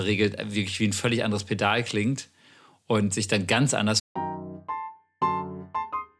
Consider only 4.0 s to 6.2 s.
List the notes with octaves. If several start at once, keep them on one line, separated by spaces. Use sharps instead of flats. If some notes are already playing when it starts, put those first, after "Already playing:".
F#2 D#3 G5 A#5
A5 C6
F#2 D3 A5 C6
A5 C6
C6 D#6